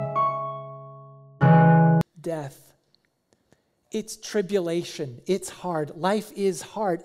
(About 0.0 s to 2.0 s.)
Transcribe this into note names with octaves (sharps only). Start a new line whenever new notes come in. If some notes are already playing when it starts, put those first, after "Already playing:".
Already playing: C#3 G#3 E5
C#6
C#3 E3 G#3 F#6